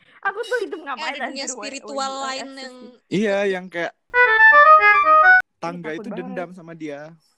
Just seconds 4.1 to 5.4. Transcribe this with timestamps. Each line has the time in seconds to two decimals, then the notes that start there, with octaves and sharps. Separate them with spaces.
4.15 B4
4.27 A4
4.39 A5
4.53 D5
4.65 D#5
4.81 G#4
4.93 D6
5.05 D#5
5.23 F#5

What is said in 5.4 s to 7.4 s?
tangga takut itu banget. dendam sama dia.